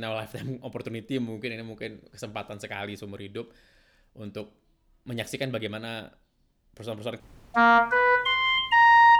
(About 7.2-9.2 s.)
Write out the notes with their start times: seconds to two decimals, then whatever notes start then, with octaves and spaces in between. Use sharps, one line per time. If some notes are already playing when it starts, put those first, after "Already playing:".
7.55 A#3
7.91 B4
8.25 C6
8.72 A#5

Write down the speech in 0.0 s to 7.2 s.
a lifetime opportunity mungkin ini mungkin kesempatan sekali seumur hidup untuk menyaksikan bagaimana perusahaan-perusahaan